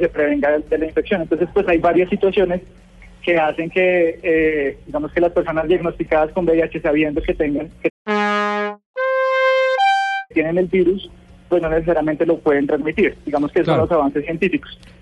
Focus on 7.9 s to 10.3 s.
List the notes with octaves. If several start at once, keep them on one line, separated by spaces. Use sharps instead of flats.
G#3
C5
G5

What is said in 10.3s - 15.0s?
tienen el virus, pues no necesariamente lo pueden transmitir. Digamos que Claro. son los avances científicos.